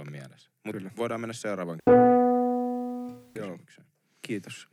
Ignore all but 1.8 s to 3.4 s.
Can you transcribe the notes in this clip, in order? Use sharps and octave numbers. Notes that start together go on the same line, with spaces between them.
B3